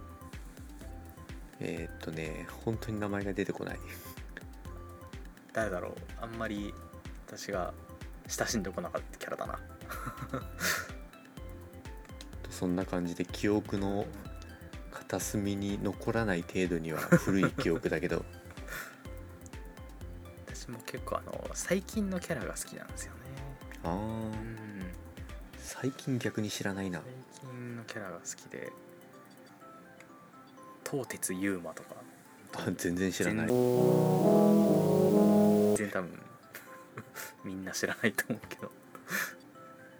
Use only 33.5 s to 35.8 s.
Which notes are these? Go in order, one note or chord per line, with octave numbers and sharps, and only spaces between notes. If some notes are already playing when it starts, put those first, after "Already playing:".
Already playing: B2
D#3 F#3
E3 G#3
G#2 D#3 F#3
G#2 E3 G#3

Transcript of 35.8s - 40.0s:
全然多分。みんな知らないと思うけど。